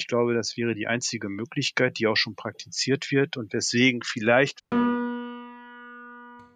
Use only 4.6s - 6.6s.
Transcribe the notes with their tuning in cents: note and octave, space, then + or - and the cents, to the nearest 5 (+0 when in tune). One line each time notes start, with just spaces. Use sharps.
B3 -40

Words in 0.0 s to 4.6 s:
Ich glaube, das wäre die einzige Möglichkeit, die auch schon praktiziert wird und weswegen vielleicht